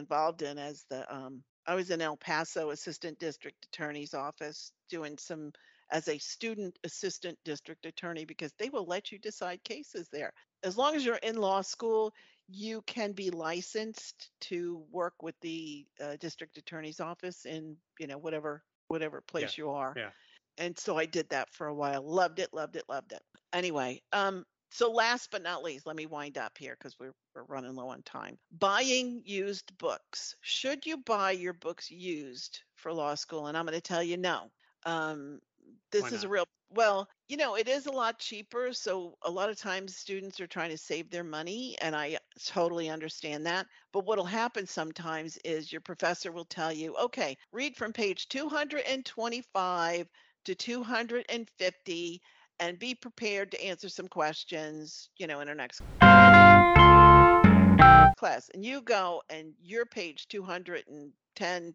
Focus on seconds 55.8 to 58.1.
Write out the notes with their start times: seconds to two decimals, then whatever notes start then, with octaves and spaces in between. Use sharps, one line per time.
56.02 G2 B2 G3 A#3 C5 F5
56.34 F4
56.76 C#2 F4 A4 C6
57.44 F#2 G#3
57.79 B1 D#3 G5 E6